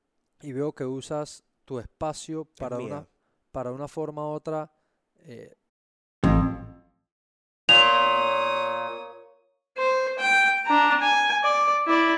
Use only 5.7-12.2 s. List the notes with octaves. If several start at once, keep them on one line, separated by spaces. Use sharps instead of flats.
A1 F2
A#2 C#5 D#6 F7
C5
G5
D4 A#5
G#5
D5
E4 D5